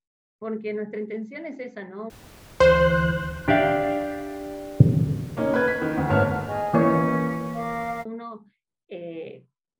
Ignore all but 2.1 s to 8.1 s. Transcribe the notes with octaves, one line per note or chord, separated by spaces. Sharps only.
D2 E3 C5 F#6
D4 G4 D5 E5 F5 G5
A#3 C#4 D#4
A#3 B4 G#6
B6
D#3
D2
G#2 A3 B3 C#5 A5 F6
G#4 D#5 G#5
E3 A#3 C#4 C#5
A#4 F5 D6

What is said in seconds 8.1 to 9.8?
Uno eh,